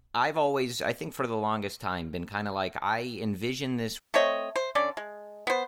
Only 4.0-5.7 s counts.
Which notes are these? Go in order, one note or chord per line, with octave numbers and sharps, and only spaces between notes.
A3 C4 C#5 D#5
C5
D3 C#4 D5
G#3
B3 C5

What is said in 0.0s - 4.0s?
I've always, I think, for the longest time, been kind of like I envision this